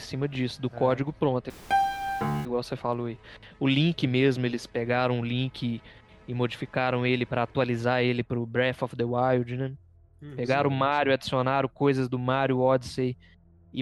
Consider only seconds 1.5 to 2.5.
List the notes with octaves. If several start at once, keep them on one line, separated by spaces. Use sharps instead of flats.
G5
D2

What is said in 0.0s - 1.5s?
cima disso, do é. código pronto,